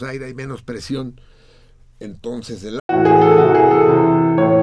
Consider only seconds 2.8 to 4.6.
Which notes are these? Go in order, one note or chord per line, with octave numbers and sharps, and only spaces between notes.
A2 E3 F#4
G#4
A4
C3 E3 F#4
G#4
A4
C3 E3
A2 E3 C#5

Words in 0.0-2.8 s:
aire hay menos presión, entonces el